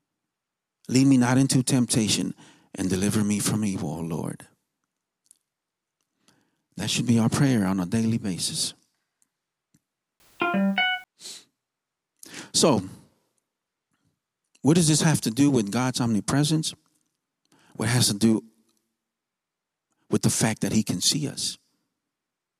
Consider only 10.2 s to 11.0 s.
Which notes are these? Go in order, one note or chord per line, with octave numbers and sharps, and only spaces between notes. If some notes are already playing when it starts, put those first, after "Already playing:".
F4
G3
F#5